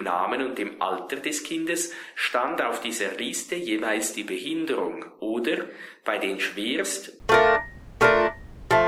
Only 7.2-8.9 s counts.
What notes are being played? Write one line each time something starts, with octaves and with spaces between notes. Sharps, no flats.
A3 D4 F4 A#4
A3 D4 F4 A#4
F3 A3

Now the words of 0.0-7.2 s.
Namen und dem Alter des Kindes stand auf dieser Liste jeweils die Behinderung oder bei den schwerst